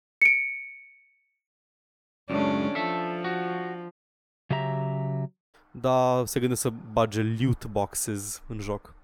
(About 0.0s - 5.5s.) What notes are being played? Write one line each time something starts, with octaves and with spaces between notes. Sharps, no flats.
C#7 D7
C#2 F#2 A2 G#3 C#4 D4
F3 A4 E5
F#4
C#3 F#3 G4 E5 A#5